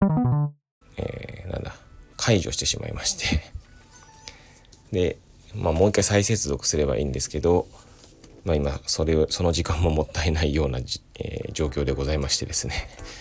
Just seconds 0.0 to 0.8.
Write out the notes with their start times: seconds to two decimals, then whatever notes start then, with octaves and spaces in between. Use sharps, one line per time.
0.02 G3
0.09 D#3
0.17 B3
0.24 B2
0.32 D3